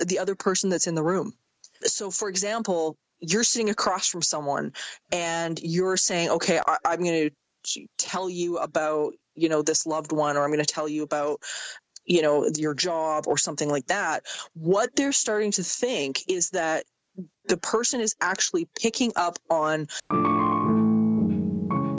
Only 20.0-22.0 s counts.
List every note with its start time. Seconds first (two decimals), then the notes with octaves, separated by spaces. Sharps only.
20.10 A2 F3 A3 D4 D6
20.25 C#6
20.39 C6
20.52 C#6
20.64 A2 E3 A3
21.17 F#2 D#3 G#3
21.71 C#3 E3 G#3 C#4 C#6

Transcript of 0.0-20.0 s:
the other person that's in the room. So for example, you're sitting across from someone and you're saying, okay, I, I'm going to tell you about, you know, this loved one, or I'm going to tell you about, you know, your job or something like that. What they're starting to think is that the person is actually picking up on